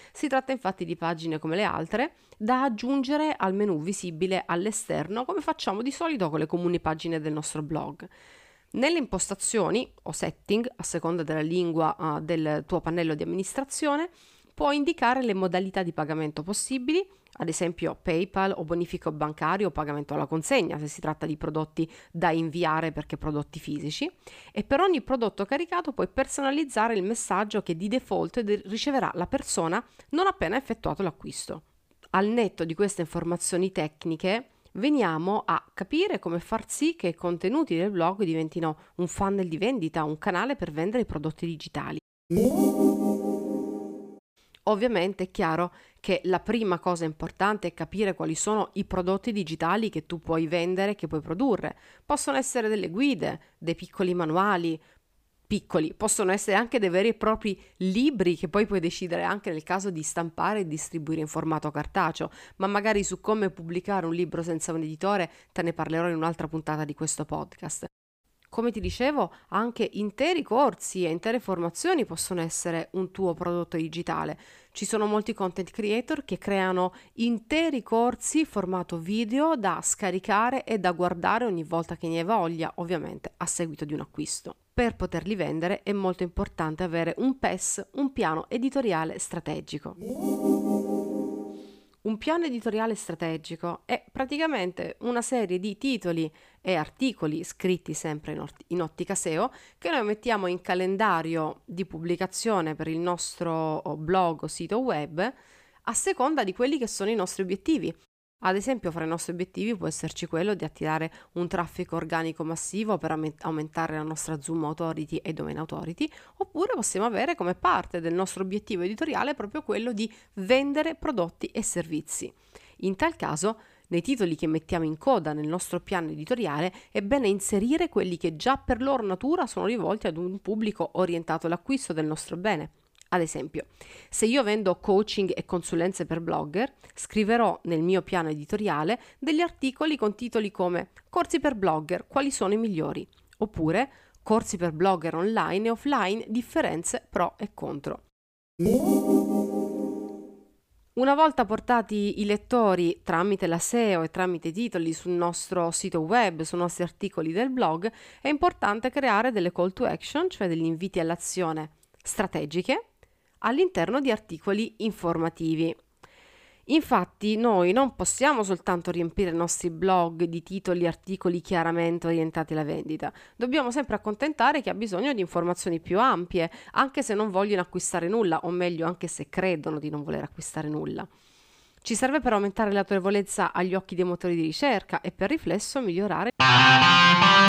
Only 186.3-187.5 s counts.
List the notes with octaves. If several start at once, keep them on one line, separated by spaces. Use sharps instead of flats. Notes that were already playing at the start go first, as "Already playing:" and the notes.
C3
B2
C3
F3
G3